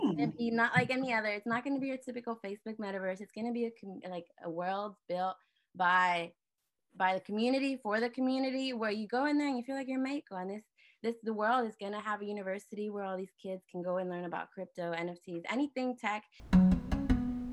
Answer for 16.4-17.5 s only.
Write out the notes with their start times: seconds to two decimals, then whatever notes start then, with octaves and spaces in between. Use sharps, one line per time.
16.53 F#3
16.71 B3
16.91 C#4
17.10 B3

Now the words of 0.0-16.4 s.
it's gonna be not like any other. It's not gonna be your typical Facebook metaverse. It's gonna be a like a world built by by the community for the community where you go in there and you feel like you're Mako. And this this the world is going to have a university where all these kids can go and learn about crypto nfts anything tech.